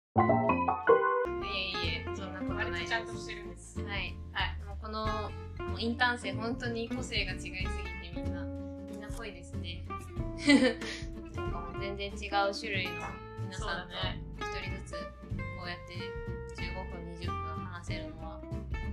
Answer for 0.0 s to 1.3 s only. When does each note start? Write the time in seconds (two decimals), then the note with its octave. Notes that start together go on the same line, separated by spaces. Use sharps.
0.16 A2 F4 F#5 C6 B6
0.28 A#1 E5 G5 A#5
0.49 F2 B5 D#7
0.68 F#5 A5 C#6 D#6
0.87 G4 A#4 B4 C6 C#6 F#6